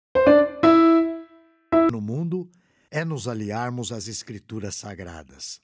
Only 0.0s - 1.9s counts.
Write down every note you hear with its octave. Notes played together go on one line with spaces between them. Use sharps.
C5
D4 D5
E4 E5
E4 E5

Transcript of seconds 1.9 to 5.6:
no mundo, é nos aliarmos às Escrituras Sagradas,